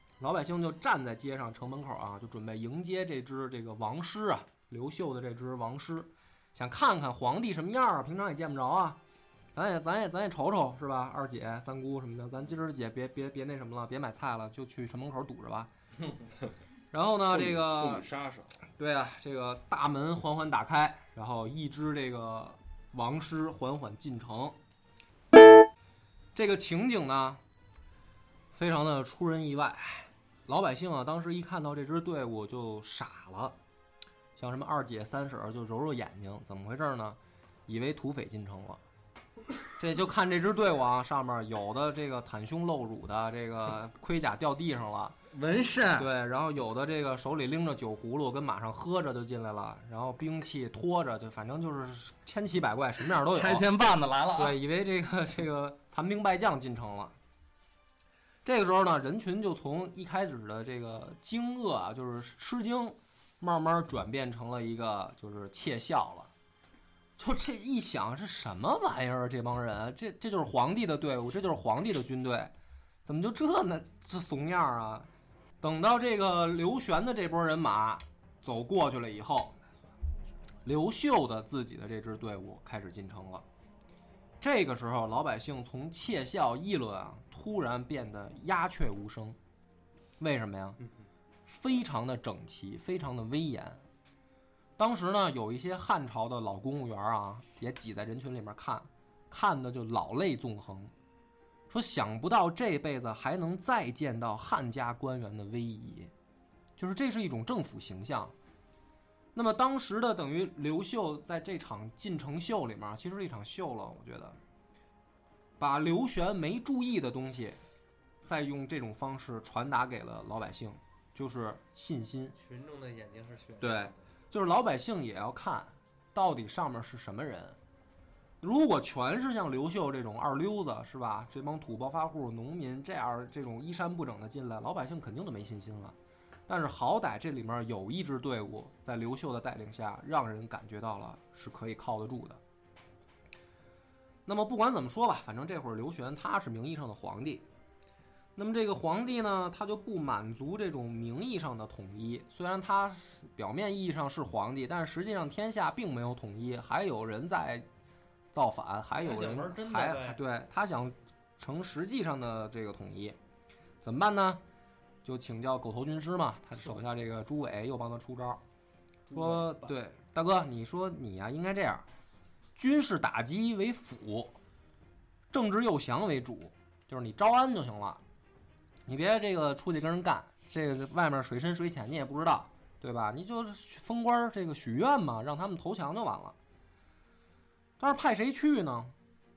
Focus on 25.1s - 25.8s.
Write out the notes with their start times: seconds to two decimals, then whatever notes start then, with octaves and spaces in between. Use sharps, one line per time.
25.33 E4 A4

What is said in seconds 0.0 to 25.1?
老百姓就站在街上城门口啊，就准备迎接这只这个王师啊，刘秀的这只王师，想看看皇帝什么样啊，平常也见不着啊，咱也咱也咱也瞅瞅是吧？二姐、三姑什么的，咱今儿也别别别那什么了，别买菜了，就去城门口堵着吧。然后呢，这个妇女杀手，对啊，这个大门缓缓打开，然后一只这个。王师缓缓进城，